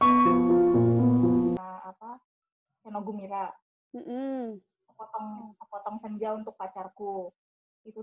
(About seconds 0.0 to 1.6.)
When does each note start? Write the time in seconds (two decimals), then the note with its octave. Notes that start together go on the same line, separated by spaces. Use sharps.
0.01 B3 C#6
0.25 F3
0.50 F4
0.74 A#2
0.99 B3
1.23 F3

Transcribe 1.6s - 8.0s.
apa Senogumira. Mm-hmm. Sepotong sepotong senja untuk pacarku. Itu